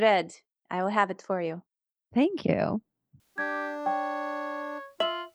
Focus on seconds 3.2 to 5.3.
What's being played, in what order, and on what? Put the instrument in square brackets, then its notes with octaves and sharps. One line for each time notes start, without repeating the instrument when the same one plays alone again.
[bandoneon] D4 [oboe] G4 [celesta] G#6
[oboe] C#5 [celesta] G5
[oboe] F4 [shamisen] E5 [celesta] F#7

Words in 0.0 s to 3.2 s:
bread. I will have it for you. Thank you.